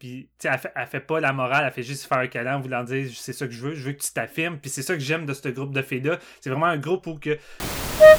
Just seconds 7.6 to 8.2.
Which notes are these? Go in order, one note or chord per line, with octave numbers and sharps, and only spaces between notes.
D#5